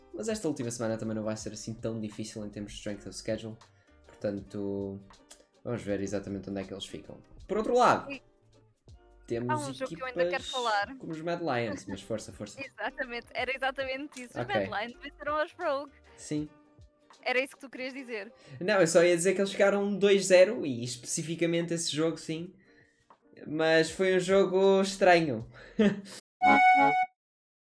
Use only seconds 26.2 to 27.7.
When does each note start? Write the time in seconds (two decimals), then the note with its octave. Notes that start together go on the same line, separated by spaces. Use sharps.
26.43 A2 G#3 C#4 F#5
26.77 D3 A3 C#4